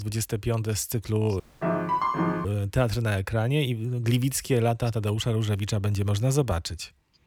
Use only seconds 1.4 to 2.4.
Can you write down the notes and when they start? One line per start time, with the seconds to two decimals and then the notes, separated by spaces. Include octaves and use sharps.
1.61 G#1 G#2 F3 E5
1.89 B5
2.02 C6
2.14 G#1 G#2 F3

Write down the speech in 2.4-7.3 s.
e, Teatr na ekranie i Gliwickie lata Tadeusza Różewicza będzie można zobaczyć.